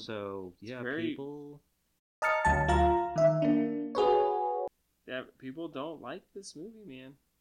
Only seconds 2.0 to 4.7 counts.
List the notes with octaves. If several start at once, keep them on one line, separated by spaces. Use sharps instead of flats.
D#5 A5 A#5 F6 A6 C#7
D2 F#3 A5
F4 F5 A#5
D#3 E5
A#3 D4
F#4 G#4 B4 C#5